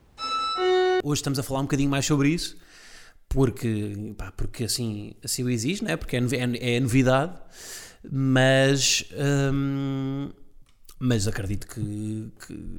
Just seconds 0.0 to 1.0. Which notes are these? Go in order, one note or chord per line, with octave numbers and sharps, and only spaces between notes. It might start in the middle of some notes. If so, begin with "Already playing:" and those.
E6
F#4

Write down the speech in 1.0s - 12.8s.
Hoje estamos a falar um bocadinho mais sobre isso porque, pá, porque assim, assim o existe, não é? porque é, é, é novidade, mas, hum, mas acredito que, que,